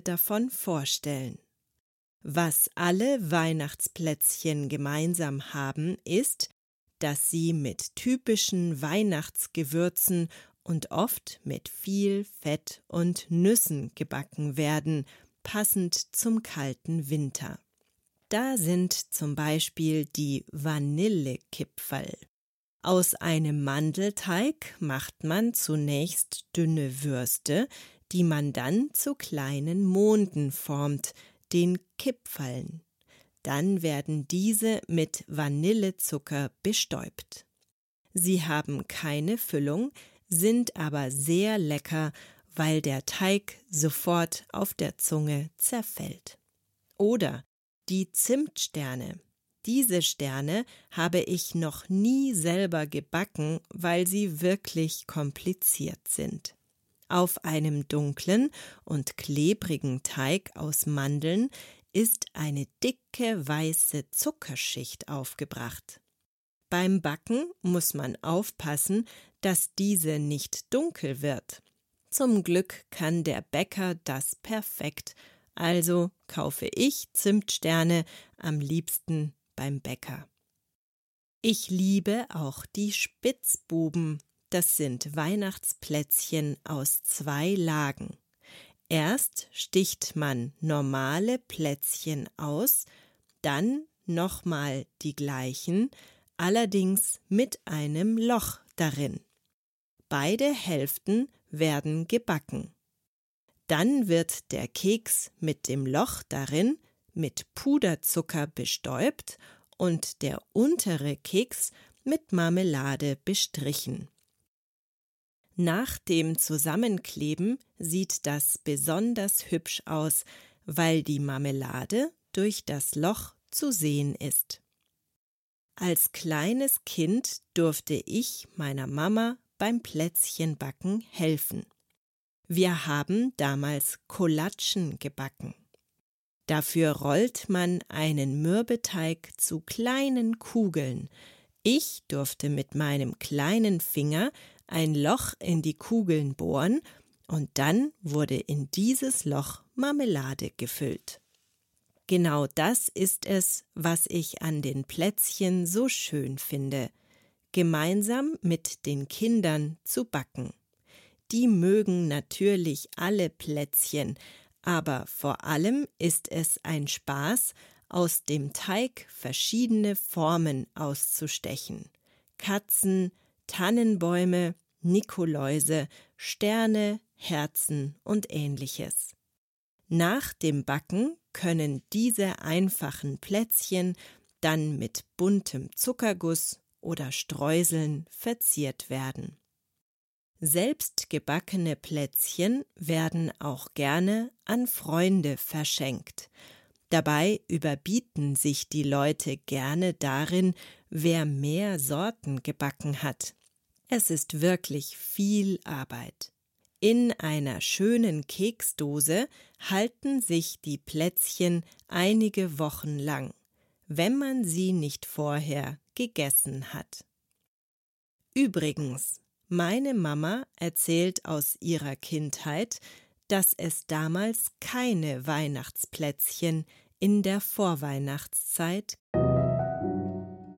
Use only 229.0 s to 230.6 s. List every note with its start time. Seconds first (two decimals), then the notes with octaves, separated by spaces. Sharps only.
229.14 E2 C3 F#3 D#5
229.36 E5
229.59 F#5
229.80 G2 F#3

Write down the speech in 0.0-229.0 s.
davon vorstellen. Was alle Weihnachtsplätzchen gemeinsam haben, ist, dass sie mit typischen Weihnachtsgewürzen und oft mit viel Fett und Nüssen gebacken werden, passend zum kalten Winter. Da sind zum Beispiel die Vanillekipferl. Aus einem Mandelteig macht man zunächst dünne Würste, die man dann zu kleinen Monden formt, den Kipferln. Dann werden diese mit Vanillezucker bestäubt. Sie haben keine Füllung, sind aber sehr lecker, weil der Teig sofort auf der Zunge zerfällt. Oder die Zimtsterne. Diese Sterne habe ich noch nie selber gebacken, weil sie wirklich kompliziert sind. Auf einem dunklen und klebrigen Teig aus Mandeln ist eine dicke weiße Zuckerschicht aufgebracht. Beim Backen muss man aufpassen, dass diese nicht dunkel wird. Zum Glück kann der Bäcker das perfekt, also kaufe ich Zimtsterne am liebsten beim Bäcker. Ich liebe auch die Spitzbuben. Das sind Weihnachtsplätzchen aus zwei Lagen. Erst sticht man normale Plätzchen aus, dann nochmal die gleichen, allerdings mit einem Loch darin. Beide Hälften werden gebacken. Dann wird der Keks mit dem Loch darin mit Puderzucker bestäubt und der untere Keks mit Marmelade bestrichen. Nach dem Zusammenkleben sieht das besonders hübsch aus, weil die Marmelade durch das Loch zu sehen ist. Als kleines Kind durfte ich meiner Mama beim Plätzchenbacken helfen. Wir haben damals Kolatschen gebacken. Dafür rollt man einen Mürbeteig zu kleinen Kugeln. Ich durfte mit meinem kleinen Finger ein Loch in die Kugeln bohren und dann wurde in dieses Loch Marmelade gefüllt. Genau das ist es, was ich an den Plätzchen so schön finde, gemeinsam mit den Kindern zu backen. Die mögen natürlich alle Plätzchen, aber vor allem ist es ein Spaß, aus dem Teig verschiedene Formen auszustechen. Katzen, Tannenbäume, Nikoläuse, Sterne, Herzen und ähnliches. Nach dem Backen können diese einfachen Plätzchen dann mit buntem Zuckerguss oder Streuseln verziert werden. Selbstgebackene Plätzchen werden auch gerne an Freunde verschenkt. Dabei überbieten sich die Leute gerne darin, wer mehr Sorten gebacken hat. Es ist wirklich viel Arbeit. In einer schönen Keksdose halten sich die Plätzchen einige Wochen lang, wenn man sie nicht vorher gegessen hat. Übrigens, meine Mama erzählt aus ihrer Kindheit, dass es damals keine Weihnachtsplätzchen in der Vorweihnachtszeit